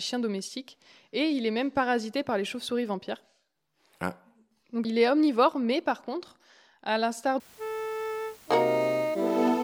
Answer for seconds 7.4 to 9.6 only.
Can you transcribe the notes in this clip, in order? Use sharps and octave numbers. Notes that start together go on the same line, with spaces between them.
A4
C3 A#3 D#4 F#4 A#4
G3 B3 E4 A4